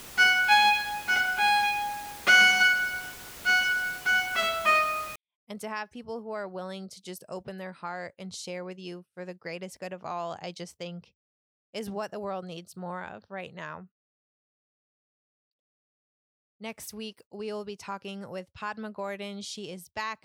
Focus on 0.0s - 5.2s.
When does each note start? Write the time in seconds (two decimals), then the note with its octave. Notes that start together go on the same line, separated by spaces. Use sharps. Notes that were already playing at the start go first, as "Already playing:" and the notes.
0.18 F#5
0.48 G#5
1.08 F#5
1.38 G#5
2.27 F#5
3.46 F#5
4.06 F#5
4.36 E5
4.66 D#5